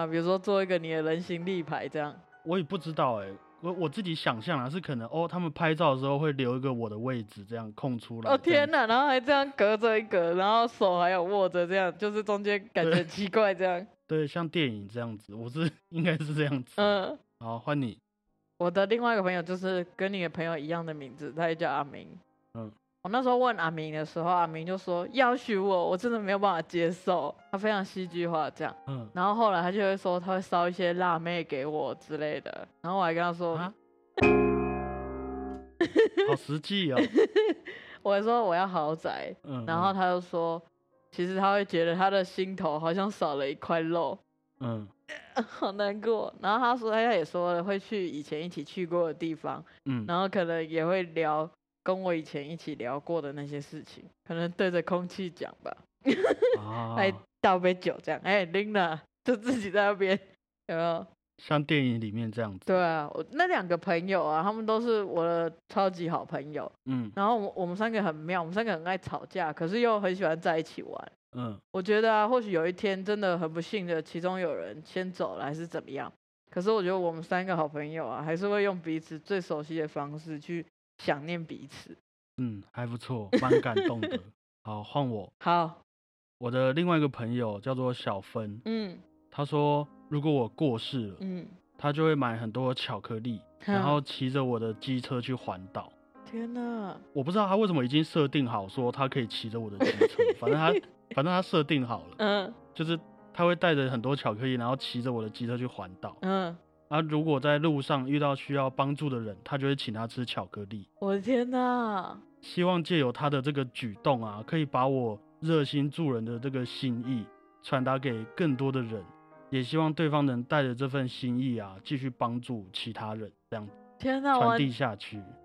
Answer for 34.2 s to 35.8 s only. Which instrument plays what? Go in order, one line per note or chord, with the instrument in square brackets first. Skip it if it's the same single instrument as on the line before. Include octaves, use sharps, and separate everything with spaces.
[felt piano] C2 F4 G#4 D7 D#7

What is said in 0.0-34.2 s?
比如说做一个你的人形立牌这样。我也不知道哎、我我自己想象啊，是可能哦，他们拍照的时候会留一个我的位置，这样空出来。哦天哪，然后还这样隔着一个，然后手还有握着这样，就是中间感觉奇怪这样。对，像电影这样子，我是 应该是这样子。嗯，好，换你。我的另外一个朋友就是跟你的朋友一样的名字，他也叫阿明。嗯，我那时候问阿明的时候，阿明就说要许我，我真的没有办法接受。他非常戏剧化这样，嗯，然后后来他就会说他会烧一些辣妹给我之类的，然后我还跟他说，啊，